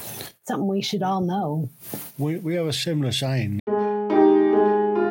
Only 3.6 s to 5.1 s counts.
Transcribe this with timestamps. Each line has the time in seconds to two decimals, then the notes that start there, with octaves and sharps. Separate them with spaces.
3.67 G#3
4.10 D#4 G4
4.53 G#3
4.95 F4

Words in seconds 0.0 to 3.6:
something we should all know. We, we have a similar saying.